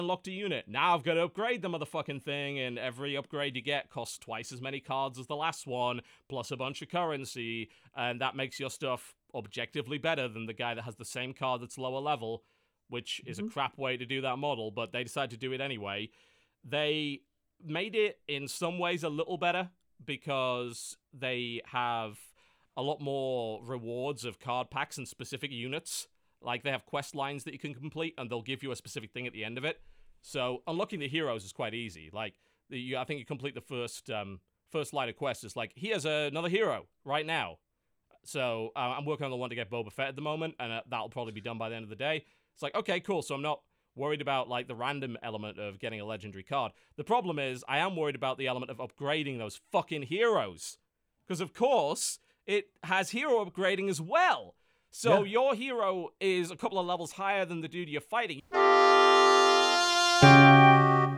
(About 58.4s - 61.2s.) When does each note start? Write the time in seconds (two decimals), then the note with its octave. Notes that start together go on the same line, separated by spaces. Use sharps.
58.54 C4 F4 G4 A4 D#5
60.22 C#3 F#4 G4 D#5 G5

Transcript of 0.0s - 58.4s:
unlocked a unit. Now I've got to upgrade the motherfucking thing, and every upgrade you get costs twice as many cards as the last one, plus a bunch of currency, and that makes your stuff objectively better than the guy that has the same card that's lower level, which is a mm-hmm. crap way to do that model, but they decided to do it anyway. They made it in some ways a little better because they have a lot more rewards of card packs and specific units. Like they have quest lines that you can complete, and they'll give you a specific thing at the end of it. So unlocking the heroes is quite easy. Like you, I think you complete the first um, first line of quest It's like here's another hero right now. So uh, I'm working on the one to get Boba Fett at the moment, and uh, that'll probably be done by the end of the day. It's like okay, cool. So I'm not worried about like the random element of getting a legendary card. The problem is I am worried about the element of upgrading those fucking heroes. Because of course, it has hero upgrading as well. So Yeah. your hero is a couple of levels higher than the dude you're fighting.